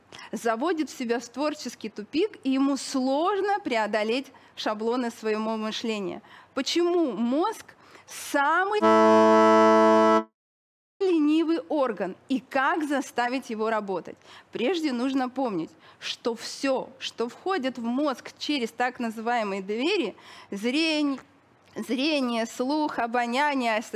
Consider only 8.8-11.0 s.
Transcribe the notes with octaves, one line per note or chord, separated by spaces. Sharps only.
A3 E4